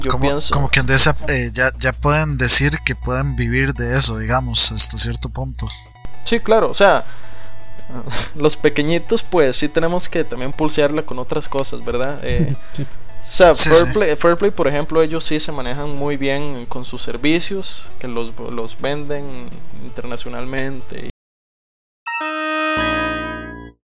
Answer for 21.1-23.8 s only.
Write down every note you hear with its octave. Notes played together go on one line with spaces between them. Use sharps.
A#5 E6 E7
D#4
A#1 B5 G#6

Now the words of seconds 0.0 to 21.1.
yo como, pienso. Como dice, eh, ya, ya pueden decir que pueden vivir de eso, digamos, hasta cierto punto. Sí, claro, o sea, los pequeñitos, pues sí tenemos que también pulsearla con otras cosas, ¿verdad? Eh, o sea, Fairplay, por ejemplo, ellos sí se manejan muy bien con sus servicios, que los, los venden internacionalmente